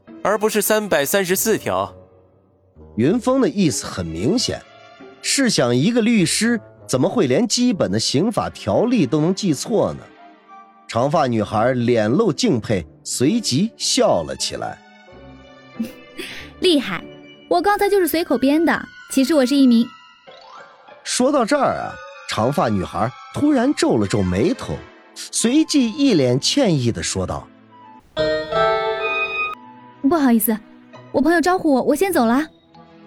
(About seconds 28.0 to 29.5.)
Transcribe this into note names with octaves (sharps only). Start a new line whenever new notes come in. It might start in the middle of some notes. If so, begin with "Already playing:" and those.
D#4 A#4
G4 A4 E5
D#6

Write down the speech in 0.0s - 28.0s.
而不是三百三十四条。”云峰的意思很明显，试想一个律师怎么会连基本的刑法条例都能记错呢？长发女孩脸露敬佩，随即笑了起来：“厉害，我刚才就是随口编的。”其实我是一名。说到这儿啊，长发女孩突然皱了皱眉头，随即一脸歉意的说道